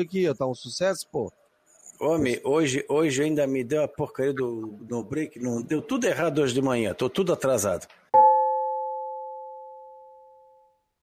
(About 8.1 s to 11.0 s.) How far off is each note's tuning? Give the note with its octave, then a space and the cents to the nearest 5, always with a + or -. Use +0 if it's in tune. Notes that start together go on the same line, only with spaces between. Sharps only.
C5 +0 A5 -35